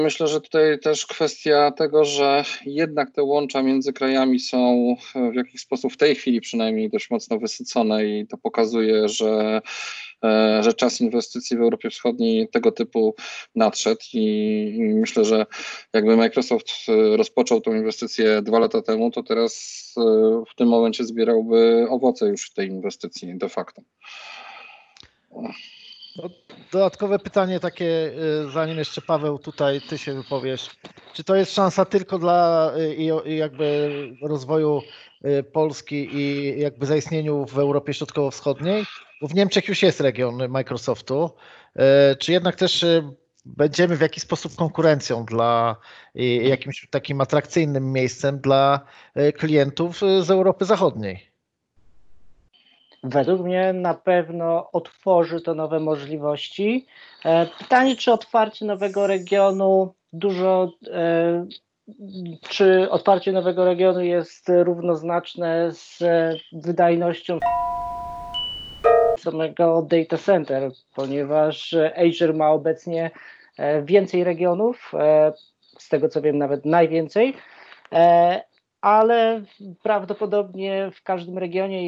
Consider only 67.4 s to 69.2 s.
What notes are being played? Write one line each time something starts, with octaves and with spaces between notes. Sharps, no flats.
F5 B5
F#7
A4 A#4 D5 E5 F5